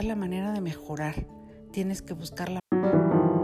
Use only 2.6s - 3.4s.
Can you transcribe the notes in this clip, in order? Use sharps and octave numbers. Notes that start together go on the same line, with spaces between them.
F#3
G3
E3 F#3
D#3 F3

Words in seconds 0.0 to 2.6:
la manera de mejorar, tienes que buscar la